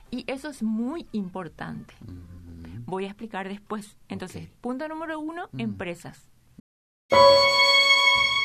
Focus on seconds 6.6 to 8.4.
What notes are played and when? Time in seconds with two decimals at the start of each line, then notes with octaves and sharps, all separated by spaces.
7.12 C#5 B5 C#6